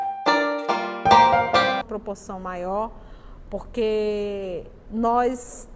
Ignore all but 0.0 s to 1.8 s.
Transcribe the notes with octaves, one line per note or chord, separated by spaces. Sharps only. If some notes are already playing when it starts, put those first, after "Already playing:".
Already playing: G5
D4 A#4 D5
G3 A#3 F4
G5
A#3 G4 C5 A#5
F5
G3 C4 G4 F5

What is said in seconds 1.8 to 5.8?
proporção maior porque nós,